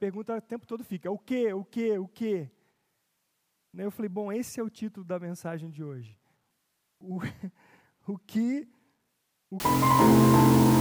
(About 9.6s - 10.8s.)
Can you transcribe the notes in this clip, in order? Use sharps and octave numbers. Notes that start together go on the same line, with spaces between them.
F1 B5
C6
B5
E2 C3 E3 A3 A#5
F1 A5